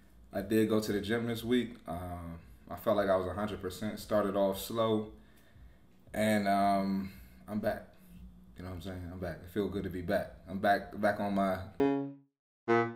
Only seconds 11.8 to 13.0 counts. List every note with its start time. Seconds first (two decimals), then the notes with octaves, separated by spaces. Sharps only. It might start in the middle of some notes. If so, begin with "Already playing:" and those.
Already playing: C#3
12.69 A#2